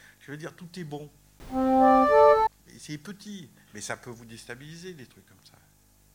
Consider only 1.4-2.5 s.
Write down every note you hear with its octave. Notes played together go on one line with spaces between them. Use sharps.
C4
D5
A4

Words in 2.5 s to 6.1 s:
C'est petit, mais ça peut vous déstabiliser, des trucs comme ça.